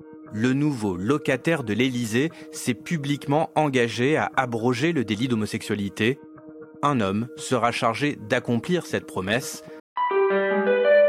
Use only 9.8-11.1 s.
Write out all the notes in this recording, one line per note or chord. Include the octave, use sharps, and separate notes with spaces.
B5
G4
G3
G#3
B4
D5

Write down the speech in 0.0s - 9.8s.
le nouveau locataire de l'Élysée s'est publiquement engagé à abroger le délit d'homosexualité. Un homme sera chargé d'accomplir cette promesse,